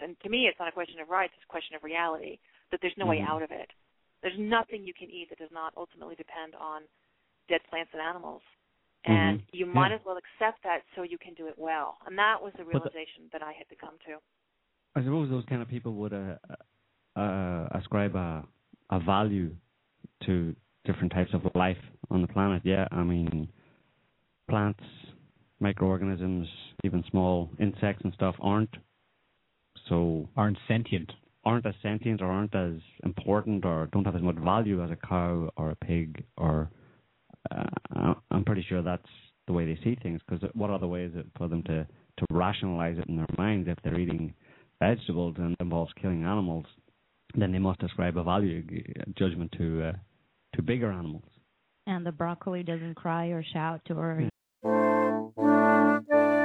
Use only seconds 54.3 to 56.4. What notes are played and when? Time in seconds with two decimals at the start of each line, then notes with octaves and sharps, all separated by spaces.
54.64 A2 A3 D4 C5
55.36 A2 A3 D4
56.10 A2 A3 D4 D5